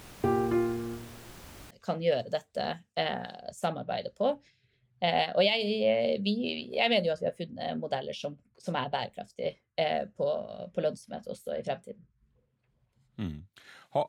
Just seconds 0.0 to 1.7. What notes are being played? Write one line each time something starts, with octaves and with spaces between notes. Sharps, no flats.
A#2 G4
F4